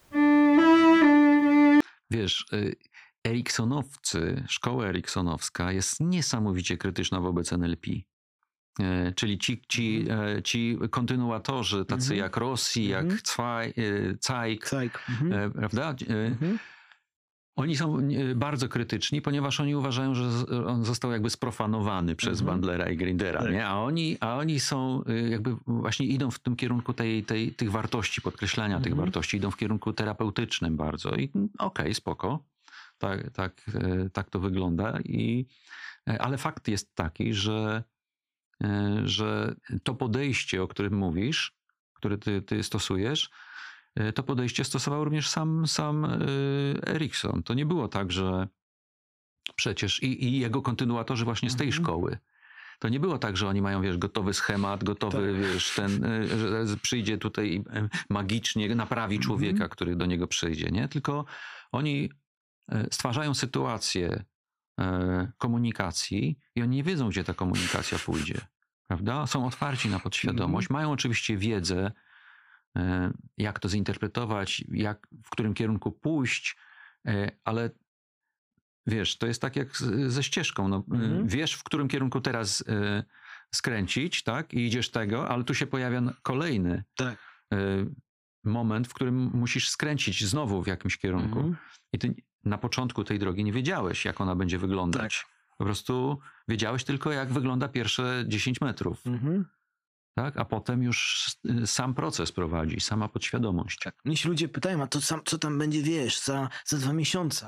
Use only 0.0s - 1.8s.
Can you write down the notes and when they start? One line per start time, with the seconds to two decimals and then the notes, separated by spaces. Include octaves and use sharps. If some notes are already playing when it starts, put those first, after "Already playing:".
0.14 D4
0.58 E4
1.01 D4
1.45 D4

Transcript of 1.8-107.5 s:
wiesz, y, Eriksonowcy, szkoła eriksonowska jest niesamowicie krytyczna wobec NLP. E, Czyli ci, ci, e, ci kontynuatorzy, tacy Mhm. jak Rossi, jak Mhm. Cwaj, Cajk, Cajk. Mhm. e, prawda? Oni są e, bardzo krytyczni, ponieważ oni uważają, że on został jakby sprofanowany przez Mhm. Bandlera i Grindera, Tak. nie? A oni, a oni są e, jakby właśnie idą w tym kierunku tej, tej, tych wartości, podkreślania tych Mhm. wartości, idą w kierunku terapeutycznym bardzo i mm, okej, spoko. Tak, tak, e, tak to wygląda. I, ale fakt jest taki, że, że to podejście, o którym mówisz, które ty, ty stosujesz, to podejście stosował również sam, sam e, Erikson. To nie było tak, że przecież i, i jego kontynuatorzy właśnie z tej Mhm. szkoły. To nie było tak, że oni mają, wiesz, gotowy schemat, gotowy, Tak. wiesz, ten, e, że przyjdzie tutaj i e, magicznie naprawi Mhm. człowieka, który do niego przyjdzie, nie? Tylko oni e, stwarzają sytuację e, komunikacji i oni nie wiedzą, gdzie ta komunikacja pójdzie, prawda? Są otwarci na podświadomość, mają oczywiście wiedzę, e, jak to zinterpretować, jak, w którym kierunku pójść, e, ale wiesz, to jest tak jak ze ścieżką. No, e, Mhm. Wiesz, w którym kierunku teraz e, skręcić, tak? I idziesz tego, ale tu się pojawia kolejny Tak. e, moment, w którym musisz skręcić znowu w jakimś kierunku. Mhm. I ty na początku tej drogi nie wiedziałeś, jak ona będzie wyglądać. Po prostu wiedziałeś tylko, jak wygląda pierwsze 10 metrów. Mhm. Tak? A potem już y, sam proces prowadzi, sama podświadomość. Tak. Mnie się ludzie pytają, a to sam, co tam będzie, wiesz, za, za dwa miesiące